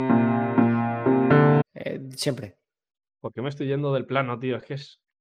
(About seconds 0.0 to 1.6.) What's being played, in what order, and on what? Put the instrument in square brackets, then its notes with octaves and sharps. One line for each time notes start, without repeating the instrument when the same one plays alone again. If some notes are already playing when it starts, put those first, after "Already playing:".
Already playing: [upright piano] C3
A#2
A#2
C3
D3